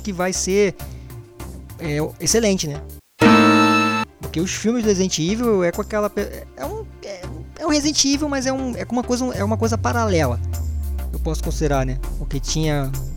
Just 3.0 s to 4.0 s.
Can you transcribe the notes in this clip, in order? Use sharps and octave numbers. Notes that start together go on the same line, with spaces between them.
A2 A#3 D#4 A#4 A5 E6